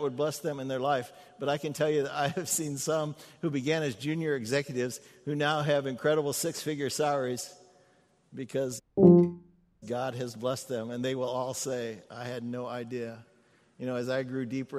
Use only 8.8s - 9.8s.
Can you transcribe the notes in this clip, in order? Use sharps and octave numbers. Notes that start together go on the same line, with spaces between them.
G3
F3